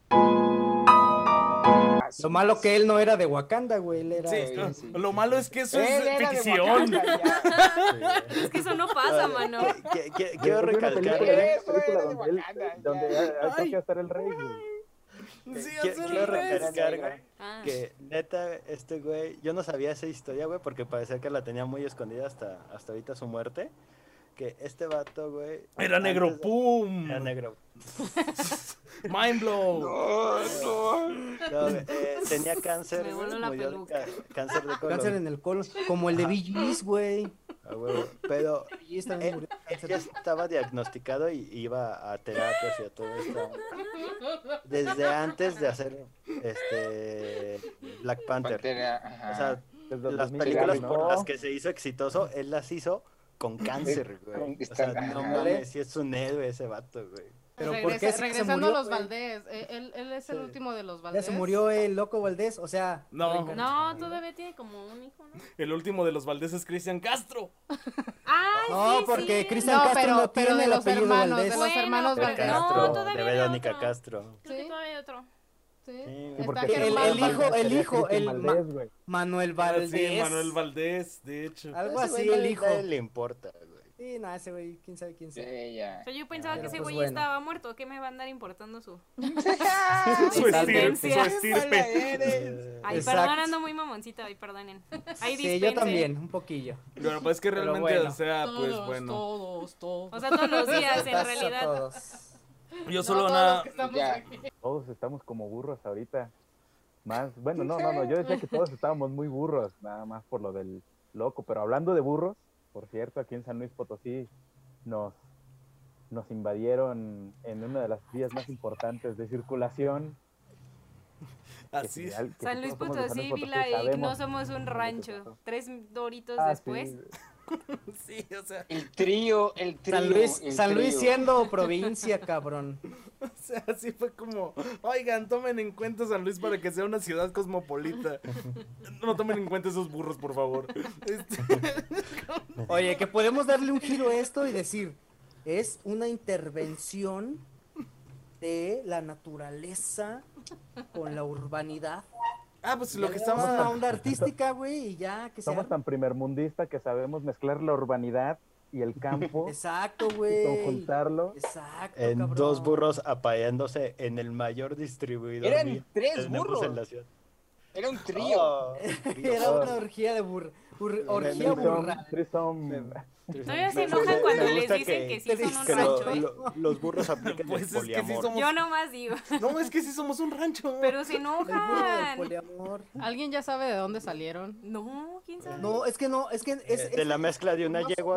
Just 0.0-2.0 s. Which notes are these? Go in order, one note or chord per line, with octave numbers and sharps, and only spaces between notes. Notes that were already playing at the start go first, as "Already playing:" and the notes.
A#2 F3 G#3 B3 G#5 B5
B5 D#6
A#5 D6
A#2 F3 G#3 B3 F4 G#5 B5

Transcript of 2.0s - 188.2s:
paso. Lo malo que él no era de Wakanda, güey. Él era. Sí, Sí, no, sí. lo malo es que eso Él es ficción. Wakanda. Es que eso no pasa, mano. Quiero recalcar, donde, donde que estar el rey, güey. Sí, quiero recalcar, güey, Ah. que neta, este güey, yo no sabía esa historia, güey, porque parecía que la tenía muy escondida hasta, hasta ahorita su muerte. Que este vato, güey. Era negro, de- pum. Era negro. Mind blow. No, no. No, güey, eh, tenía cáncer, Me güey, voló la murió de peluca. ca- cáncer de colon. Cáncer en el colon. Como el de güey. Ah, güey, Pero él, cáncer ya estaba diagnosticado y iba a terapias y a todo esto. Desde antes de hacer este Black Panther. Pantera. O sea, las 2000, películas ¿no? por las que se hizo exitoso, él las hizo con cáncer, güey. Con- O sea, no mames, si es un héroe ese vato, güey. Pero ¿por Regresa- qué sí se regresando murió, a los? Valdés. eh, Él, él es el Sí. último de los Ya Valdés. se murió el loco Valdés, o sea. No. No, todavía tiene como un hijo, ¿no? El último de los Valdés es Cristian Castro. Ah, No, sí, porque sí. Cristian No, Castro pero- no pero tiene de el los apellido hermanos, Valdés. de los hermanos De Valdés. Castro, No, todavía de Verónica otro. Castro. Creo que Sí. todavía hay otro. Sí. Sí, Está porque el- hijo- el hijo, el ma-. Manuel Valdés. Sí, Manuel Valdés, de hecho. Algo Ese así, el hijo. le importa, güey. Sí, no, ese güey, quién sabe quién Sí, sea. ya. O sea, yo pensaba Pero que ese pues güey bueno. estaba muerto. ¿Qué me va a andar importando su Su estirpe, su descendencia? estirpe. Ay, Exacto. perdón, ando muy mamoncita, ay, perdonen. Sí, yo también, un poquillo. Bueno, pues es que Pero realmente, bueno. o sea, pues Todos, bueno. Todos, todos. O sea, todos los días, en realidad. todos. Yo No, solo todos una. los que estamos aquí. Todos estamos como burros ahorita. Más, bueno, no, no, no, yo decía que todos estábamos muy burros, nada más por lo del loco. Pero hablando de burros, por cierto, aquí en San Luis Potosí nos, nos invadieron en una de las vías más importantes de circulación. Así es. San Luis Potosí, Vila y no somos un rancho. Tres doritos Ah, después. sí. Sí, o sea, El trío, el trío. San Luis, San Luis trío. siendo provincia, cabrón. o sea, así fue como, oigan, tomen en cuenta San Luis para que sea una ciudad cosmopolita. No tomen en cuenta esos burros, por favor. Este, Oye, que podemos darle un giro a esto y decir, es una intervención de la naturaleza con la urbanidad. Ah, pues lo que una estaba... onda artística, güey, y ya, que Somos sea. tan primermundista que sabemos mezclar la urbanidad y el campo Exacto, güey. conjuntarlo. Exacto, En cabrón. dos burros apañándose en el mayor distribuidor. Eran tres burros. en la ciudad. Era un trío. Oh, Era una orgía de burra. orgía burra. Todavía se enojan cuando les dicen que, sí que son un rancho, ¿eh? lo- los burros aplican Pues el es que sí poliamor. somos- Yo nomás digo. No, es que sí somos un rancho. Pero se El del enojan. poliamor. ¿Alguien ya sabe de dónde salieron? No, quién sabe. No, es que no, es que es, Eh, es- de la mezcla de una yegua.